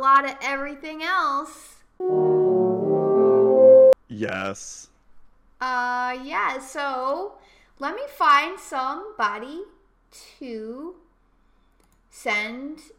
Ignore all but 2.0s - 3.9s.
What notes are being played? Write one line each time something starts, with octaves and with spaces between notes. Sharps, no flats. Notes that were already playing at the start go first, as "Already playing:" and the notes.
Already playing: F#4
D#3 G3 A#3
A#2 F#3 A3
D#3 F#3 A3 C4 G4
A#2 A3 C4
A2 A3 C4 C5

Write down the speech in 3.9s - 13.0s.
Yes. Uh, yeah, so let me find somebody to send